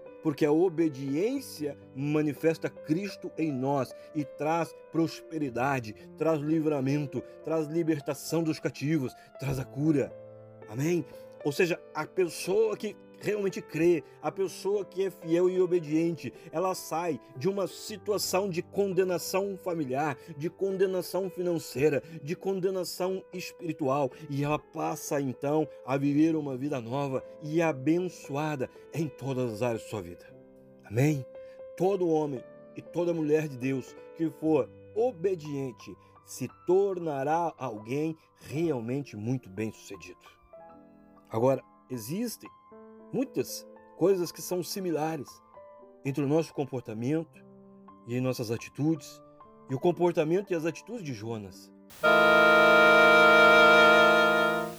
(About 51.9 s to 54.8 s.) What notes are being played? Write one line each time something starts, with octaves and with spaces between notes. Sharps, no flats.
E3 A3 F4 A#4 D#5 E5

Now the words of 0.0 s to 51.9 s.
porque a obediência manifesta Cristo em nós e traz prosperidade, traz livramento, traz libertação dos cativos, traz a cura. Amém? Ou seja, a pessoa que realmente crê, a pessoa que é fiel e obediente, ela sai de uma situação de condenação familiar, de condenação financeira, de condenação espiritual e ela passa então a viver uma vida nova e abençoada em todas as áreas de sua vida. Amém? Todo homem e toda mulher de Deus que for obediente se tornará alguém realmente muito bem sucedido. Agora, existem muitas coisas que são similares entre o nosso comportamento e nossas atitudes e o comportamento e as atitudes de Jonas,